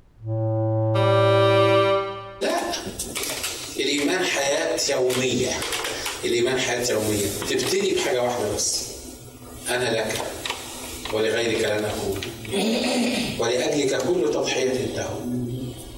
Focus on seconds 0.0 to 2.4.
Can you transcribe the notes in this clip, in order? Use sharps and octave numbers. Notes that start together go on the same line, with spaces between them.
A2
G3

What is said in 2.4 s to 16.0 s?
لا. الإيمان حياة يومية. الإيمان حياة يومية. تبتدي بحاجة واحدة بس. أنا لك ولغيرك لن اكون ولأجلك كل تضحية تهون